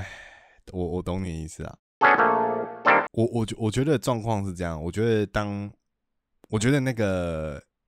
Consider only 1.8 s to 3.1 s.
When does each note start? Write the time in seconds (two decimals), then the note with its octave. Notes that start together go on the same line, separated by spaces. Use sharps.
2.01 B3 C#4 D4 F#4 G#4 A4
2.18 A#1 A3 A#3
2.85 D#3 G3 A#3 C4 D4 A4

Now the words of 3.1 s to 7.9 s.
我我觉我觉得状况是这样，我觉得当我觉得那个